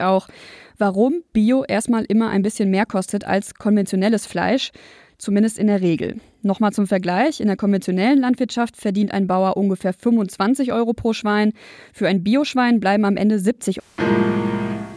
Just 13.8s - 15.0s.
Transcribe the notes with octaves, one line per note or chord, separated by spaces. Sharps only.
C2 A2 F3 G#3 A#3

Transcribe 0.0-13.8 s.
auch, warum Bio erstmal immer ein bisschen mehr kostet als konventionelles Fleisch, zumindest in der Regel. Nochmal zum Vergleich, in der konventionellen Landwirtschaft verdient ein Bauer ungefähr 25 Euro pro Schwein. Für ein Bioschwein bleiben am Ende 70